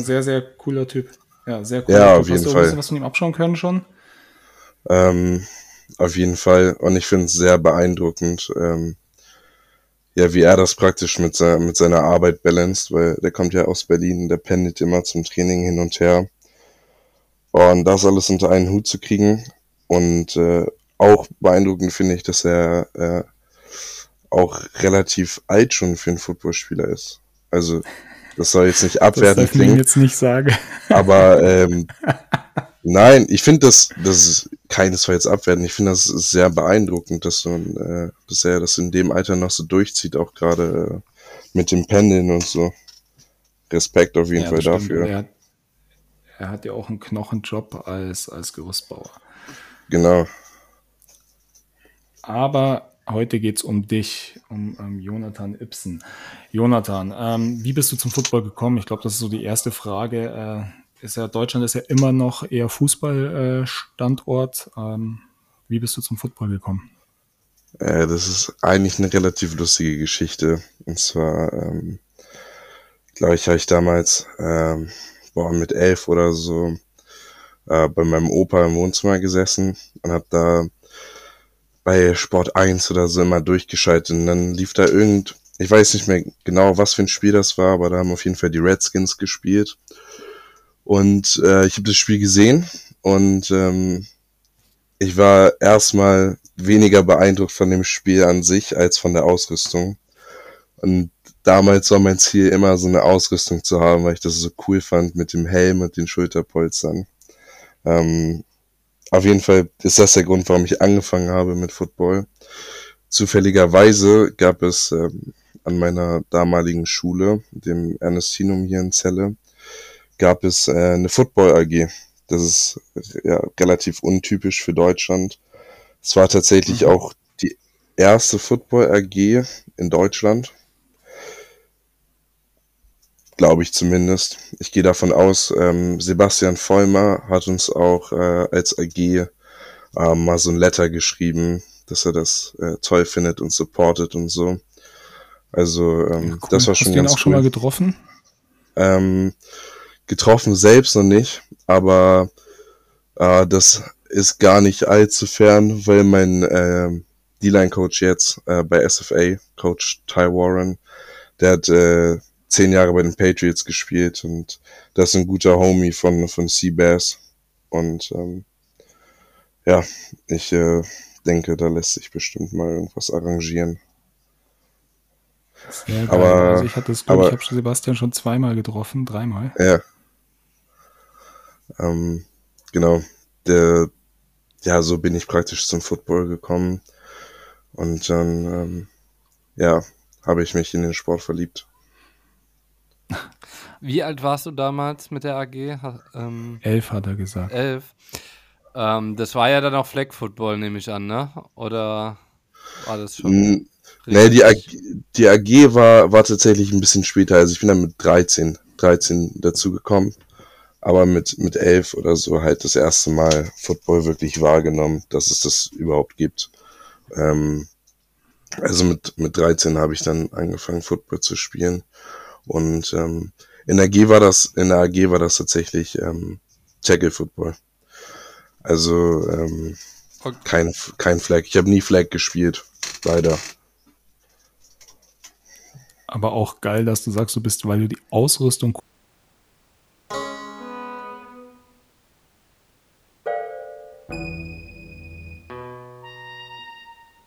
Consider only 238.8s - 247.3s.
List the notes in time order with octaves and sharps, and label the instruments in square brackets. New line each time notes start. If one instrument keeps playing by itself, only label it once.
[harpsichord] G#3 C#4
[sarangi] B3
[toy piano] A4 A#4 C5 D5 F5 G5
[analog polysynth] G1 E2 D#7
[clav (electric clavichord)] B2
[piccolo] A#5